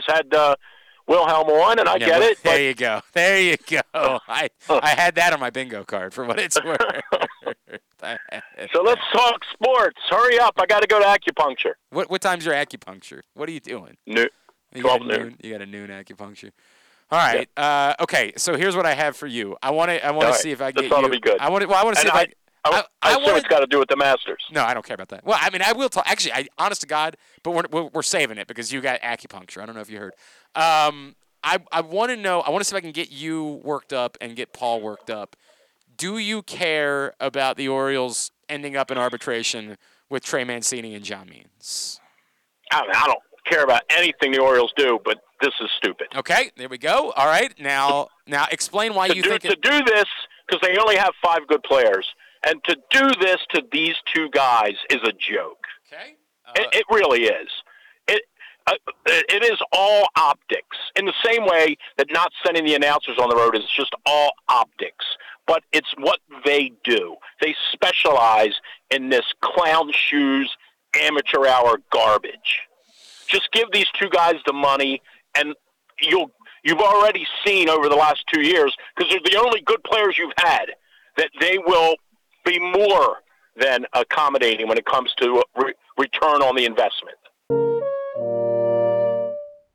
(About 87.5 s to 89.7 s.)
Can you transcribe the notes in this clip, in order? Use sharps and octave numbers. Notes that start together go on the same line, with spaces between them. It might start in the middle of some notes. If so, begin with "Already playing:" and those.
Already playing: C#3 F3 A3 A#4
C#5
A#2 G3 A#3 D5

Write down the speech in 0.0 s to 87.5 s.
had uh, Wilhelm on, and I Yeah, get well, it. There you go. There you go. I I had that on my bingo card for what it's worth. So let's talk sports. Hurry up! I got to go to acupuncture. What what time's your acupuncture? What are you doing? No, You got, a 12 noon. noon, you got a noon acupuncture. All right. Uh, okay. So here's what I have for you. I want to. I want to right. see if I This get ought to you. be good. I want to. Well, I want to see And if I. I, I, assume wanna- it's got to do with the Masters. No, I don't care about that. Well, I mean, I will talk. Actually, I, honest to God, but we're, we're, we're saving it because you got acupuncture. I don't know if you heard. Um, I, I want to know. I want to see if I can get you worked up and get Paul worked up. Do you care about the Orioles ending up in arbitration with Trey Mancini and John Means? I, mean, I don't care about anything the Orioles do, but this is stupid. Okay, there we go. All right, now now explain why to you do, think to it. do this because they only have five good players, and to do this to these two guys is a joke. Okay, it, it really is. It uh, it is all optics. In the same way that not sending the announcers on the road is just all optics, but it's what they do. They specialize in this clown shoes amateur hour garbage. Just give these two guys the money, and you'll you've already seen over the last two years because they're the only good players you've had that they will be more than accommodating when it comes to re- return on the investment.